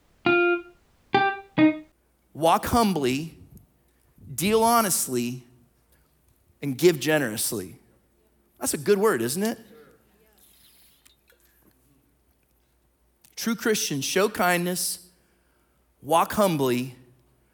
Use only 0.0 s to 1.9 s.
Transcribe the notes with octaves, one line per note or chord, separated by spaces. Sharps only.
F4
G4
D#4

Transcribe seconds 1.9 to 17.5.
walk humbly, deal honestly, and give generously. That's a good word, isn't it? True Christians show kindness, walk humbly,